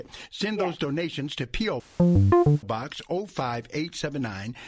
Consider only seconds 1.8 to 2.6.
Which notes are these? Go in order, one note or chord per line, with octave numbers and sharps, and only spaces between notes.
F3
G2
F4
D3